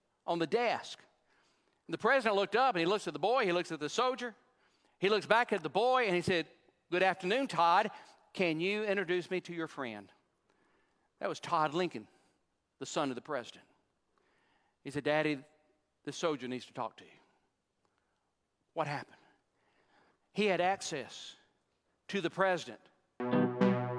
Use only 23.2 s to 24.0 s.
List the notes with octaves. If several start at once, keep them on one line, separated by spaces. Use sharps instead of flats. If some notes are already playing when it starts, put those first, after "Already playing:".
Already playing: B2
D#3 G3 B3
B2 G3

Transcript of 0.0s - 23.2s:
on the desk. And the president looked up and he looks at the boy, he looks at the soldier, he looks back at the boy, and he said, Good afternoon, Todd. Can you introduce me to your friend? That was Todd Lincoln the son of the president. He said, Daddy, the soldier needs to talk to you. What happened? He had access to the president